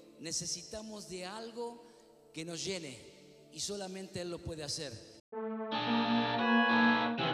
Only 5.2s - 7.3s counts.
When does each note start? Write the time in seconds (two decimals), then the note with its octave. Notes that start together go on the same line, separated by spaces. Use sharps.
5.32 A3
5.72 D4 G#4
5.87 A#3
6.39 F#4 B4 C#5 G#5
6.69 D#4 A4
7.18 C3 D#3 E3 C4 C#4 F#6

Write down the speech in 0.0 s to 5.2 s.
necesitamos de algo que nos llene y solamente Él lo puede hacer.